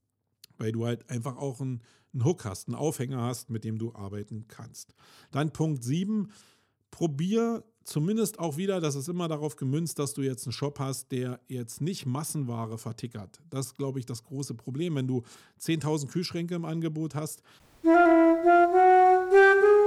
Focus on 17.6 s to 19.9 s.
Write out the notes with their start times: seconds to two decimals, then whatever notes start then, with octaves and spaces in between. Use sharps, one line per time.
17.84 E4
17.94 F4
18.06 E4
18.43 F4
18.72 F#4
19.31 G4
19.61 G#4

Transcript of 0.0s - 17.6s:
weil du halt einfach auch einen, einen Hook hast, einen Aufhänger hast, mit dem du arbeiten kannst. Dann Punkt 7, probier zumindest auch wieder, das ist immer darauf gemünzt, dass du jetzt einen Shop hast, der jetzt nicht Massenware vertickert. Das ist, glaube ich, das große Problem. Wenn du 10.000 Kühlschränke im Angebot hast,